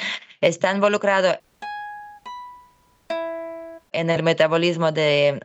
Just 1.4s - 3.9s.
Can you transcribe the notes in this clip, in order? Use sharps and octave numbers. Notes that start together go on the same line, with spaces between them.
G#5
B5
E4